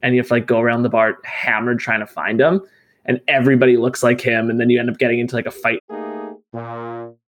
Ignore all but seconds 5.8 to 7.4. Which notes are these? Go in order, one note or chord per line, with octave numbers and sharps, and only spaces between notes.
A3 A#3 D#4 G4 G#4
A#2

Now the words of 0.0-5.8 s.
and you have to like go around the bar hammered trying to find him and everybody looks like him and then you end up getting into like a fight